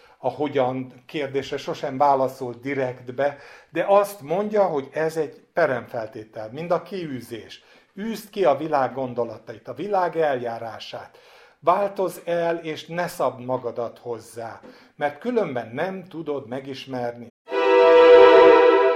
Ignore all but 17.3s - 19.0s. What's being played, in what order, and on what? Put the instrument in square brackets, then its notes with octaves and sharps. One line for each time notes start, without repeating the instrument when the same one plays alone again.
[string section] E4 G4 A#4 B4 E5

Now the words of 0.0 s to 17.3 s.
a hogyan kérdésre sosem válaszol direktbe, de azt mondja, hogy ez egy peremfeltétel, mind a kiűzés. Űzd ki a világ gondolatait, a világ eljárását. Változ el, és ne szabd magadat hozzá, mert különben nem tudod megismerni